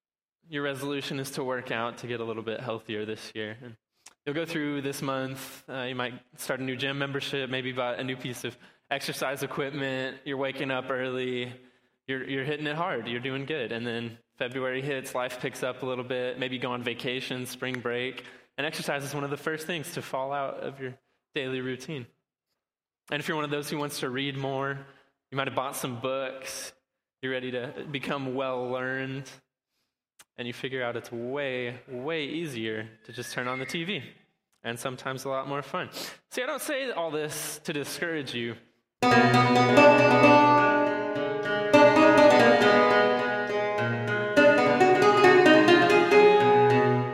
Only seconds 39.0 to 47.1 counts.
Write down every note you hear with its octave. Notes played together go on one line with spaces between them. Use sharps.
B3
B2 A#3
B3
B2
B3
G#3
D4
B2 D4
B3
B2 D4
G#3
G#3
D3
G#3
G#3 D4
D#4
G#3
D4
G#3 B3
A#3
G#3 B3
G#3
G#3
G#3
A#2
G#3
G#3 D4
B3
D3
F#4
G#3
G#4
G#4
D3 F#4
D#4
G#3
F4
F3
G#4
F#3 G#4
B2
B2